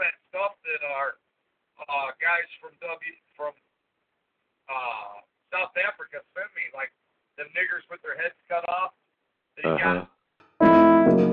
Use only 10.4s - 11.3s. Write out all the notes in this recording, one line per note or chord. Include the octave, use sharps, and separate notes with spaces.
F3 A3 C4 D#4 E4
C#3 F#3 A#3 D#4 F#4